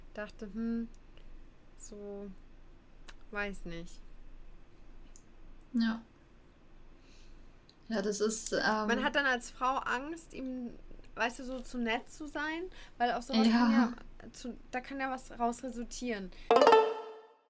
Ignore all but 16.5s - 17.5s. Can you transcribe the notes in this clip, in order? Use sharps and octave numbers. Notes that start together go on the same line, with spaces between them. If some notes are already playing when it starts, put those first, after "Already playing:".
A#3
C4
D5
A#4
A4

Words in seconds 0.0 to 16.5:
dachte, hm, so, weiß nicht. Ja. Ja, das ist. Ähm, Man hat dann als Frau Angst, ihm, weißt du, so zu nett zu sein, weil auch sowas ja. kann ja, zu, da kann ja was raus resultieren